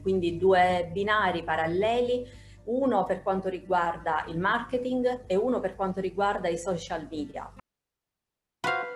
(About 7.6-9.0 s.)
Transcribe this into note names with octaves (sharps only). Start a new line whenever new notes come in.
F4 F#4 B4 C5 F5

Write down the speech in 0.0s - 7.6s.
quindi due binari paralleli uno per quanto riguarda il marketing e uno per quanto riguarda i social media.